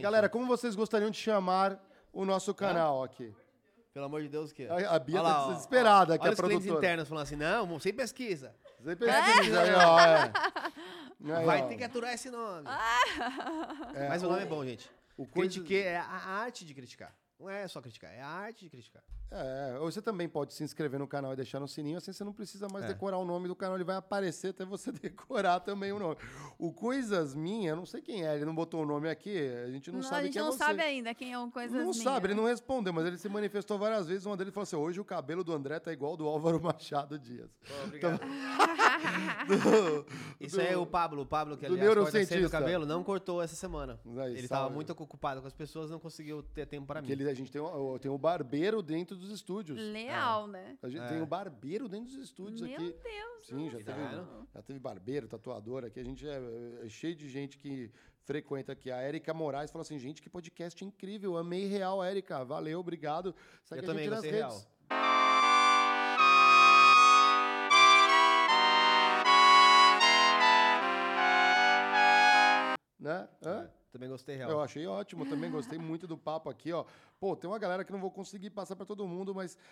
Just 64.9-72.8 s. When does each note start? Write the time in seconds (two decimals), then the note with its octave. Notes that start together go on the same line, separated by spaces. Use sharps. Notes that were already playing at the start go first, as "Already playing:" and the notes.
Already playing: A3 C4 D#4 F#4
65.01 C6 D6
65.40 B3 D4 G4
66.16 G3 C4 F4 C#6 D#6
66.93 B3 D4 G4
67.69 B3 E4 G4 C6 D6
68.08 B5 C#6
68.46 G3 B3 D#4 F#4 A#5 C6
69.24 G#3 C#4 F#4 B5 C#6
70.00 G#3 B3 E4 A#5 C6
70.38 A5 B5
70.77 G3 C4 F4
71.15 F#5 G#5
71.53 G3 B3 D4
71.91 F#5 G#5
72.29 G3 C4 D#4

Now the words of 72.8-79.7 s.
Né? Hã? Também gostei real. Eu achei ótimo, também gostei muito do papo aqui, ó. Pô, tem uma galera que não vou conseguir passar para todo mundo, mas